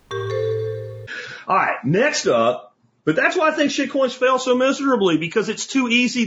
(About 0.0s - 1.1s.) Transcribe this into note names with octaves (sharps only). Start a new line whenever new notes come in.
A2 G4 A#4
A4 C5